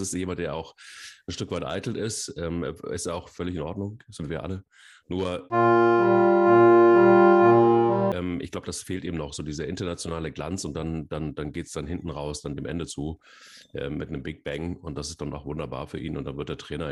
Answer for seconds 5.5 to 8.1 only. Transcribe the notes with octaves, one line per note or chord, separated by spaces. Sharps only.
A#2 F4
G3
A#2
G3
A#2
G3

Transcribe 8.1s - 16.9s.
ähm, ich glaube, das fehlt eben noch, so dieser internationale Glanz und dann, dann, dann geht's dann hinten raus, dann dem Ende zu, äh, mit einem Big Bang und das ist dann auch wunderbar für ihn und dann wird er Trainer